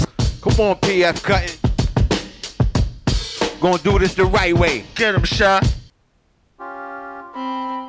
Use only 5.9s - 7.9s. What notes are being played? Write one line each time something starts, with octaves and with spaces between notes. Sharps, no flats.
C#4 F4 G4
C4 B5